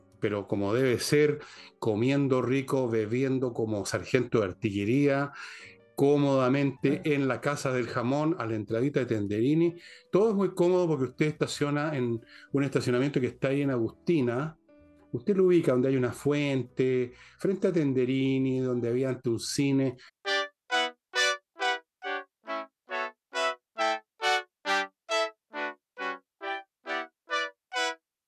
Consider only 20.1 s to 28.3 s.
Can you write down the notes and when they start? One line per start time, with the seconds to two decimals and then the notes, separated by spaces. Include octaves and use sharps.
20.26 D4 G4 D5
20.70 B3 E4 B4 F#5
21.14 F#4 B4 D5
21.58 E4 G4 B4 F#5
22.01 D4 G4 C#5 F#5
22.46 A3 C#4 E4
22.89 B3 F#4 A4 C#5 E5
23.33 C#4 F#4 B4 E5
23.77 A3 E4 A4 E5 G5
24.21 F#4 A4 D5 F#5
24.66 G3 D4 G4
25.09 E4 A4 E5
25.52 A3 D4 F#4 B4
25.97 G3 C#4 F#4 B4
26.40 E4 G4 D5 G5
26.85 B3 E4 G4 D5 F#5
27.29 E4 B4 D5
27.72 E4 B4 F#5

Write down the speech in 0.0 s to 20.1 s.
pero como debe ser, comiendo rico, bebiendo como sargento de artillería, cómodamente en la casa del jamón, a la entradita de Tenderini. Todo es muy cómodo porque usted estaciona en un estacionamiento que está ahí en Agustina. Usted lo ubica donde hay una fuente, frente a Tenderini, donde había antes un cine